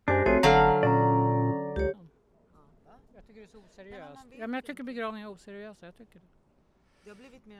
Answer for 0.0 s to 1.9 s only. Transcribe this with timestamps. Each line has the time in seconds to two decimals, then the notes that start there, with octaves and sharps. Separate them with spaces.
0.08 F#2 G#3 D4 G4 C5 G#5
0.26 A#1 A3 C4 F4 F#4 G#4 C#5
0.43 G1 D3 F#3 F5 F#5 A5 A#5 F6
0.83 A#2 C#4 D5 A#5
1.76 C#2 G4 C#5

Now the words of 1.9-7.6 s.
en. Jag tycker det är så Nej, men oseriöst. vet Ja, men jag tycker begravningar är oseriösa. Jag tycker det. Det har blivit mer